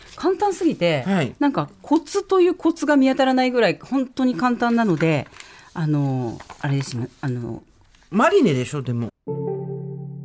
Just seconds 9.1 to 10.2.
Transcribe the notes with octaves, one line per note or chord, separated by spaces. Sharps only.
C#3 F3 C#4 A4
G4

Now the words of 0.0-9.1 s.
簡単すぎて、はい。なんかコツというコツが見当たらないぐらい本当に簡単なのであのあれですねあのマリネでしょでも。